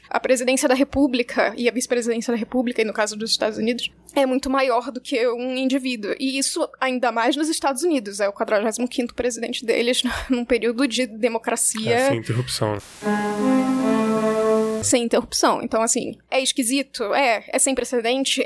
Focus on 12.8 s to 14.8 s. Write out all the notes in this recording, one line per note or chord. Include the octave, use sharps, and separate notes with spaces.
G#3
C4
A3
A3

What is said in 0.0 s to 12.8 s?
A presidência da República e a vice-presidência da República, e no caso dos Estados Unidos, é muito maior do que um indivíduo. E isso ainda mais nos Estados Unidos. É o 45º presidente deles num período de democracia É, sem interrupção, né?